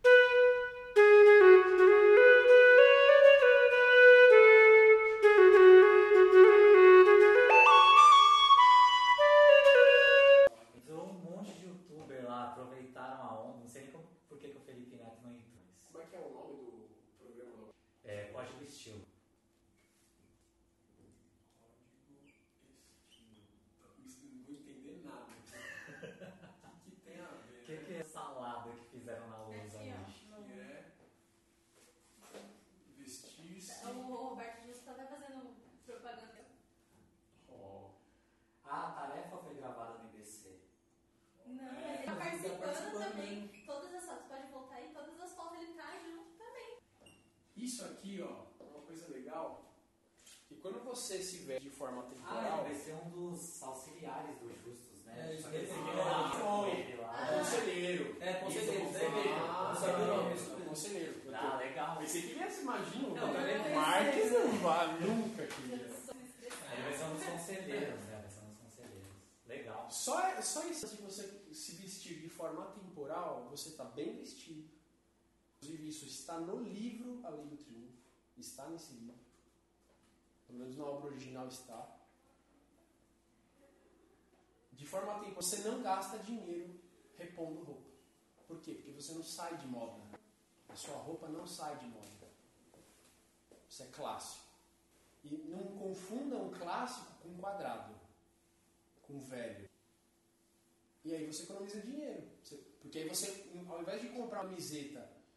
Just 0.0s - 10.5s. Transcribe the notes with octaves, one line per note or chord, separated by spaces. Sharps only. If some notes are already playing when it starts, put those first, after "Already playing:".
B4
G#4
G#4
F#4
F#4
G#4
B4
B4
C#5
D5
C#5
C#5
B4
B4
A4
G#4
F#4
G#4
F#4
G#4
F#4
F#4
A4
G#4
F#4
G#4
G#4
B4
A5
D6
C#6
D6
C#6
B5
D5
C#5
C#5
B4
C#5